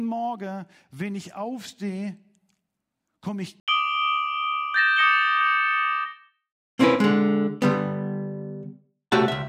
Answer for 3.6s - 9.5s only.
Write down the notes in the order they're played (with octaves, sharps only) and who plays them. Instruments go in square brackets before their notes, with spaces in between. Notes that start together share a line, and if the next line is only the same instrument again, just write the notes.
[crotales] D6 D#6 D7 F#7 G7
G6 A6 A#6 E7
D6 D#6 A#6 C#7 E7 G7
G6
[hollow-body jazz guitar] A#3 C4 C#4 E4 A#4 B4
D3 G#3
D3 G3 B3
C3 A3 F#4 G4 C#5 A5
C#2 E5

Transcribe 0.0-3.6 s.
Morgen, wenn ich aufstehe, komme ich